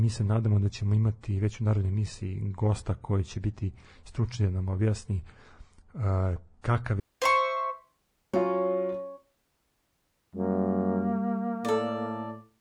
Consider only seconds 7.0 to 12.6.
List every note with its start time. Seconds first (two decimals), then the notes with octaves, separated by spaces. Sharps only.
7.22 C5 E5 C#6
8.33 F#3 C#4 F4
10.35 F#2 G3 A#3
11.65 A2 A4 D5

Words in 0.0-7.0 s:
mi se nadamo da ćemo imati već u narodnoj misiji gosta koji će biti stručni da nam objasni kakav